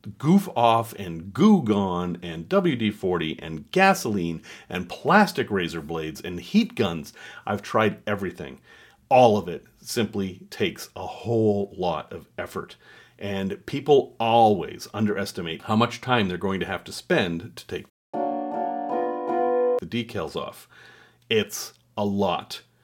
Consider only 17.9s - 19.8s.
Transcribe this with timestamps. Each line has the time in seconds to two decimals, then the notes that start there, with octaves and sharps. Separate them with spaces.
18.13 F#3 A#3 D4
18.51 F#3 A#3 D4
18.89 B3 F4 A#4
19.27 B3 F4 A#4